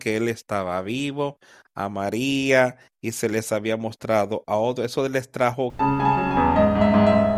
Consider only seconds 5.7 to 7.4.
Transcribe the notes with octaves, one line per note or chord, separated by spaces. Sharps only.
C#3 A5
C#3 G#5
A5
F#3
G#5
E2
G#2 D#5
G#2
E5
G#2
E5
G#2